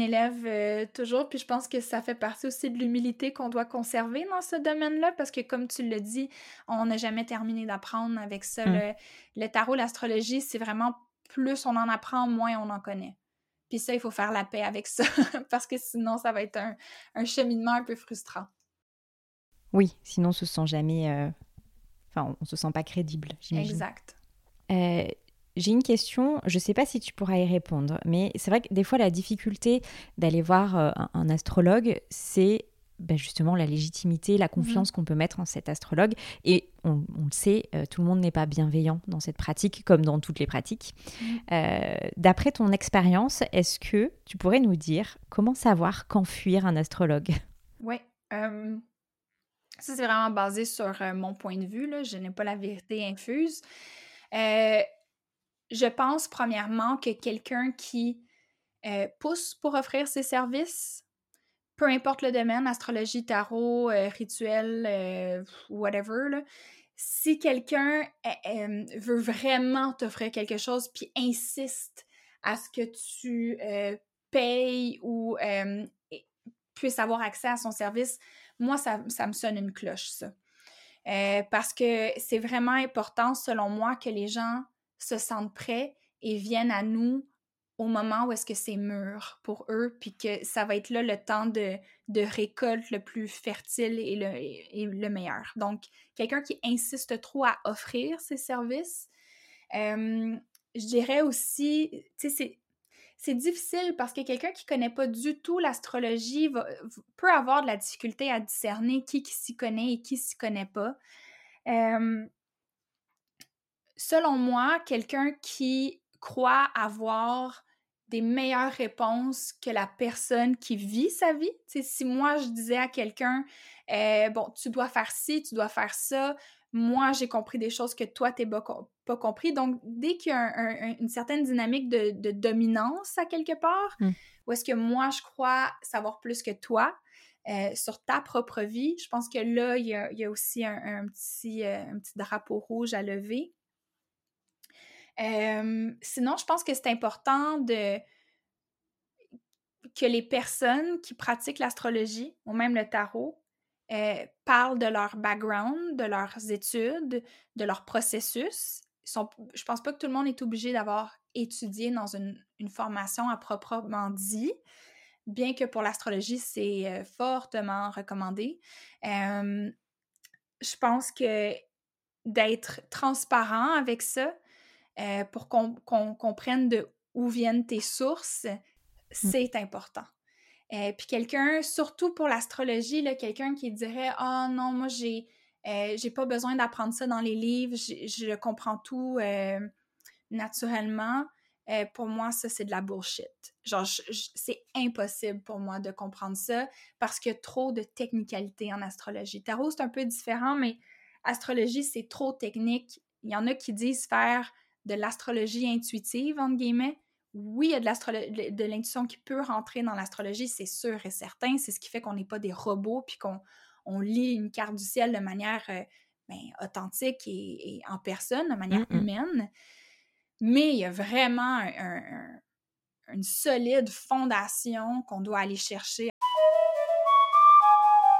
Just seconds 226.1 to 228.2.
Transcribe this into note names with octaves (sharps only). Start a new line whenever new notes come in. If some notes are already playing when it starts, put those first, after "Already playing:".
B5
D#5
E5
D5
E5
C#6
D6
G#5
G#5
G5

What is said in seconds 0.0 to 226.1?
élève euh, toujours, puis je pense que ça fait partie aussi de l'humilité qu'on doit conserver dans ce domaine-là, parce que comme tu le dis, on n'a jamais terminé d'apprendre avec ça. Mm. Le, tarot, l'astrologie, c'est vraiment plus on en apprend, moins on en connaît. Puis ça, il faut faire la paix avec ça, parce que sinon, ça va être un, cheminement un peu frustrant. Oui, sinon, on se sent jamais... Euh, enfin, on se sent pas crédible, j'imagine. Exact. Euh, j'ai une question, je ne sais pas si tu pourras y répondre, mais c'est vrai que des fois la difficulté d'aller voir euh, un, astrologue, c'est ben, justement la légitimité, la confiance mmh qu'on peut mettre en cet astrologue. Et on, le sait, euh, tout le monde n'est pas bienveillant dans cette pratique, comme dans toutes les pratiques. Mmh. Euh, d'après ton expérience, est-ce que tu pourrais nous dire comment savoir quand fuir un astrologue? Oui. Ça, c'est vraiment basé sur mon point de vue. Là. Je n'ai pas la vérité infuse. Je pense premièrement que quelqu'un qui euh, pousse pour offrir ses services, peu importe le domaine, astrologie, tarot, euh, rituel, euh, whatever, si quelqu'un veut vraiment t'offrir quelque chose puis insiste à ce que tu payes ou puisses avoir accès à son service, moi, ça, ça me sonne une cloche, ça. parce que c'est vraiment important, selon moi, que les gens se sentent prêts et viennent à nous au moment où est-ce que c'est mûr pour eux, puis que ça va être là le temps de, de récolte le plus fertile et le, le meilleur. Donc, quelqu'un qui insiste trop à offrir ses services, je dirais aussi, tu c'est difficile parce que quelqu'un qui connaît pas du tout l'astrologie peut avoir de la difficulté à discerner qui, qui s'y connaît et qui s'y connaît pas selon moi, quelqu'un qui croit avoir des meilleures réponses que la personne qui vit sa vie. si moi, je disais à quelqu'un, euh, bon, tu dois faire ci, tu dois faire ça, moi, j'ai compris des choses que toi, n'as pas, compris. Donc, dès qu'il y a une certaine dynamique de, dominance à quelque part, mmh. ou est-ce que moi, je crois savoir plus que toi, euh, sur ta propre vie, je pense que là, il y a, aussi un, petit, euh, un petit drapeau rouge à lever sinon, je pense que c'est important de que les personnes qui pratiquent l'astrologie ou même le tarot euh, parlent de leur background, de leurs études, de leur processus. Sont, je pense pas que tout le monde est obligé d'avoir étudié dans une, formation à proprement dit, bien que pour l'astrologie, c'est euh, fortement recommandé. je pense que d'être transparent avec ça, euh, pour qu'on comprenne de où viennent tes sources, mmh. c'est important. Euh, puis quelqu'un, surtout pour l'astrologie, quelqu'un qui dirait Ah oh, non, moi j'ai euh, j'ai pas besoin d'apprendre ça dans les livres, je comprends tout euh, naturellement. pour moi, ça, c'est de la bullshit. Genre, c'est impossible pour moi de comprendre ça parce qu'il y a trop de technicalité en astrologie. Tarot, c'est un peu différent, mais astrologie, c'est trop technique. Il y en a qui disent faire de l'astrologie intuitive, entre guillemets. Oui, il y a de l'intuition qui peut rentrer dans l'astrologie, c'est sûr et certain. C'est ce qui fait qu'on n'est pas des robots puis qu'on on lit une carte du ciel de manière euh, ben, authentique et, et, en personne, de manière humaine. Mais il y a vraiment une solide fondation qu'on doit aller chercher